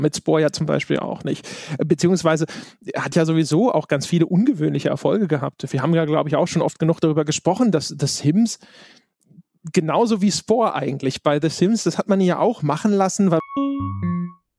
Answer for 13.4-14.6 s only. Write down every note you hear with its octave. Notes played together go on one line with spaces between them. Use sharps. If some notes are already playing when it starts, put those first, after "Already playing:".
Already playing: C#6
C#4
G2
F3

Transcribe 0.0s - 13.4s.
Mit Spore ja zum Beispiel auch nicht. Beziehungsweise hat ja sowieso auch ganz viele ungewöhnliche Erfolge gehabt. Wir haben ja, glaube ich, auch schon oft genug darüber gesprochen, dass das Sims genauso wie Spore eigentlich bei The Sims, das hat man ja auch machen lassen, weil